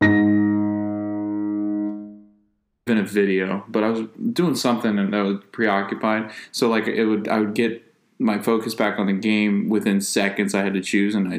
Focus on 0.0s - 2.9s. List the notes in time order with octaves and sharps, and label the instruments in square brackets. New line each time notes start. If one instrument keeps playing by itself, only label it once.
[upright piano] G#2 A#6